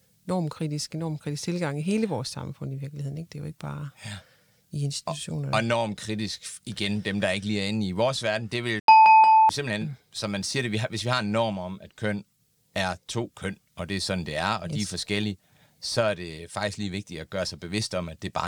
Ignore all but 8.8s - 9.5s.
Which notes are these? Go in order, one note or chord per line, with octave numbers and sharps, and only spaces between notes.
A5
A5
A5